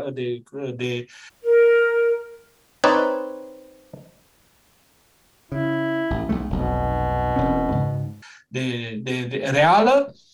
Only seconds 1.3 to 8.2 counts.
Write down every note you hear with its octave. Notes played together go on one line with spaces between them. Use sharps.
A#4
C4 D#4 B4 C#5 D5
C#3 E4
A1
B1 G#3 A3
F1 B1 B2
E1 C4 C#4
G#2 C#3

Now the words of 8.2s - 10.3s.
de, de, de reală.